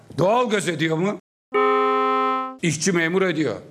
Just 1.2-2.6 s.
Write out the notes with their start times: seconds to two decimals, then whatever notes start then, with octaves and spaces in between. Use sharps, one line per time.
1.54 C4 G#4